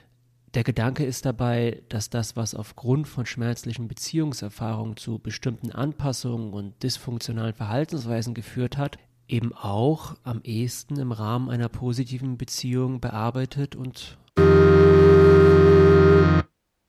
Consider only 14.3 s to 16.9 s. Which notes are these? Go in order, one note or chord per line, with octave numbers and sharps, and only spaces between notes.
F2 D#3 G4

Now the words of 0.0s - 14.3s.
Der Gedanke ist dabei, dass das, was aufgrund von schmerzlichen Beziehungserfahrungen zu bestimmten Anpassungen und dysfunktionalen Verhaltensweisen geführt hat, eben auch am ehesten im Rahmen einer positiven Beziehung bearbeitet und